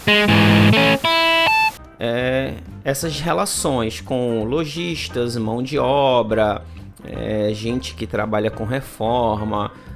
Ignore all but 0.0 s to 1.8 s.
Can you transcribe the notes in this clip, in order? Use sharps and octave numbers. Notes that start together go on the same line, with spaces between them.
G#3
G#2 E3
A3 C#4
E4
A5